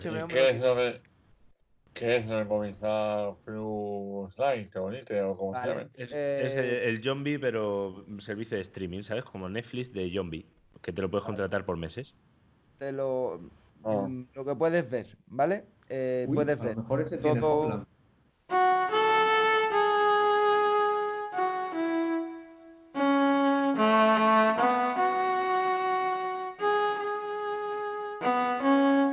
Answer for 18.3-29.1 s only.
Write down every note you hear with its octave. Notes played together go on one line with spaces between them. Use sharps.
F#4
A4
G#4
F#4
E4
C#4
A3
B3
F#4
G#4
G#4
B3
C#4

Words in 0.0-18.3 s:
HBO me ¿Qué lo es de Movistar Plus Lite o bonito o como Vale. se llame? Es, Eh, es el, el Zombie, pero servicio de streaming, ¿sabes? Como Netflix de Zombie, que te lo puedes contratar por meses. te lo, Ah. mm, lo que puedes ver, ¿vale? Eh, Uy, puedes a lo ver mejor ese tiene todo,